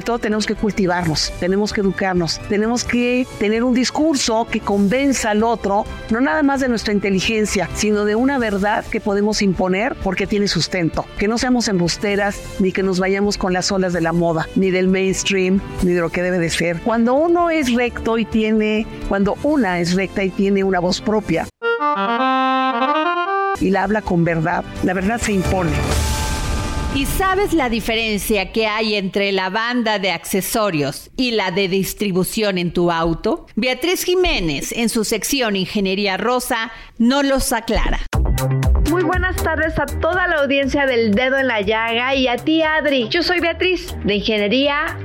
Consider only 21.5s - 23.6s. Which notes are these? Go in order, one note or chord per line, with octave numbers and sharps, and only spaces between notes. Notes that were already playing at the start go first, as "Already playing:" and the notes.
A#4
D4
G3
A#3
C4
A#3
C4
D4
D#4
F4
F4
G4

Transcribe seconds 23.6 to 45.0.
y la habla con verdad, la verdad se impone. ¿Y sabes la diferencia que hay entre la banda de accesorios y la de distribución en tu auto? Beatriz Jiménez, en su sección Ingeniería Rosa, no los aclara. Muy buenas tardes a toda la audiencia del Dedo en la Llaga y a ti Adri. Yo soy Beatriz de Ingeniería